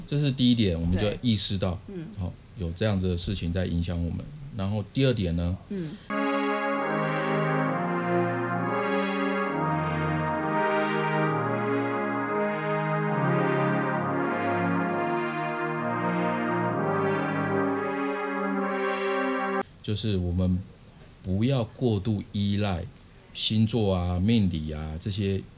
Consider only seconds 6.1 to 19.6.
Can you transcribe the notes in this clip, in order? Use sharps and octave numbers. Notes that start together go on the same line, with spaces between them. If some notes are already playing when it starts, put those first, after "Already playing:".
Already playing: G#3 C#4 G#4 C#5
D#3 G#3 C4 G4 C#5
A#2 F3 C4 F4
G3 C#4 G#4 C#5
F2 D#3 A#3 D#4
D#3 G#3 D#4 G4 A#4
A#2 G#3 C#4 G#4
D#3 G#3 D#4 G#4
C#3 F3 G#3 D#4 G4
G#2 F3 A#3 C#4 F4
D#3 A#3 F4
A#2 F3 A#3 D#4
G#2 D#3 G3 C#4 G4
G3 C#4 G#4
G3 C4 G4 C#5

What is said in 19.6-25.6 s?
就是我们不要过度依赖星座啊、命理啊这些